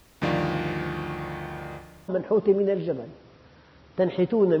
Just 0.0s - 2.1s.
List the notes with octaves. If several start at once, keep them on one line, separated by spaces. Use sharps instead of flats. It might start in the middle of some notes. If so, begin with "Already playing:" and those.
D2 G2 D#3 F3 D5 F5